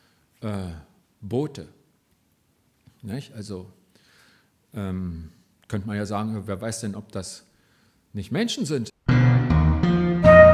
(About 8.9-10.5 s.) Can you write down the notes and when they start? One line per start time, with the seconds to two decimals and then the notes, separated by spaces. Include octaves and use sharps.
9.09 B2 D3
9.50 D#2
9.83 F3
10.24 F2 A#2 D#5